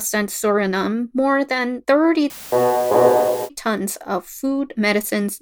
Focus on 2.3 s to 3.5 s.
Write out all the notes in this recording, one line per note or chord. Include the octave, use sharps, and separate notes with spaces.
B2
G#2
B2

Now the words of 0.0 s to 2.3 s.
sent Suriname more than 30